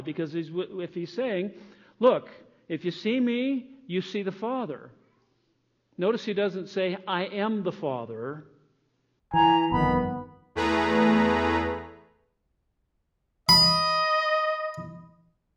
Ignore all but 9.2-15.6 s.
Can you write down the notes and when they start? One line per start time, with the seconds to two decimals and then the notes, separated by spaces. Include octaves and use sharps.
9.34 E3 G#5 A#5
9.72 G1 F2 D#3 B3 B5
10.55 E2 A3 G#4 B4 A#5
13.49 D#5 B5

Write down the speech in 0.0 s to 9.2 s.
Because if he's saying, look, if you see me, you see the Father. Notice he doesn't say, I am the Father,